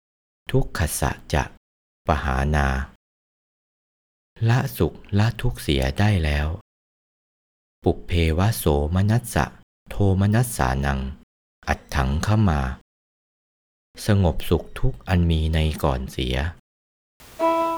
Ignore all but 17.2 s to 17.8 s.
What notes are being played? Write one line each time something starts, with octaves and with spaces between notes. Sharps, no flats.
E4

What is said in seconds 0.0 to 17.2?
ทุกขัสสะจะปหานาละสุขละทุกเสียได้แล้วปุเพวะโสมนัสสะโทมนัสสานังอัดถังเข้ามาสงบสุขทุกอันมีในก่อนเสีย